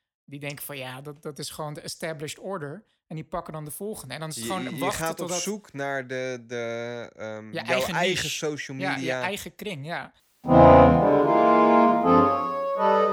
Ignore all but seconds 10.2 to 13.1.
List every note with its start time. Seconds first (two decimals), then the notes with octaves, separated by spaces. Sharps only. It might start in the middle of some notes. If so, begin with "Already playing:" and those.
10.46 E2 C#3 E3 G#3 B3 C4
10.97 D3 G3 G#3
11.22 E3 G#3 A#3 F4
12.03 G2 F3 C4 F4 G#4 A4
12.20 C#5
12.77 G3 A4 B4 D#5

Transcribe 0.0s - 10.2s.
die denken van ja, dat, dat is gewoon de established order. En die pakken dan de volgende. En dan is het Je, gewoon je wachten gaat op totdat... zoek naar de, de, Je jouw eigen eigen, social ja, media je eigen kring, ja.